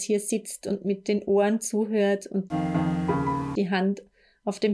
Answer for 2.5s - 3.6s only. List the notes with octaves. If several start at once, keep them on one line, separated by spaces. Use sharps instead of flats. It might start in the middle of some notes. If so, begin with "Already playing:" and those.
Already playing: F2 D#3 F5
F2 D#3
D#2 C#3 B5
B5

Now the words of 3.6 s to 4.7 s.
die Hand auf dem